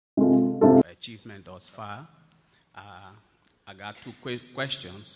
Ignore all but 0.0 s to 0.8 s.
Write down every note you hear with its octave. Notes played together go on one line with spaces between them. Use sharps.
C3 G#3 C4 F4 A4
C3 G#3 C4 F4 A4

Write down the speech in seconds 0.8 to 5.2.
achievement thus far. Uh, I got two que- questions.